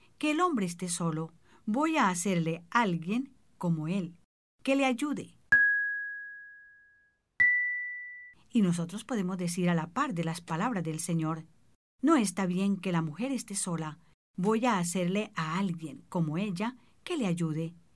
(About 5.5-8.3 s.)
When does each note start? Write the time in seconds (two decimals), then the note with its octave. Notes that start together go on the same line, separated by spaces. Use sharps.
5.52 G#6
7.40 B6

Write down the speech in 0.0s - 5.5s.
que el hombre esté solo. Voy a hacerle alguien como él, que le ayude.